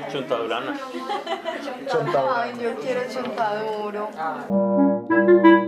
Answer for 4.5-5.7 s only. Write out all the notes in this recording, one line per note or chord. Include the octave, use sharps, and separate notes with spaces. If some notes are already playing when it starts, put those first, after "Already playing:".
Already playing: A#2 G3
C#4
A#2 G3 E4
F4
E4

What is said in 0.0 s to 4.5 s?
Chontadurana. Chontadura. Ay, yo quiero chontaduro.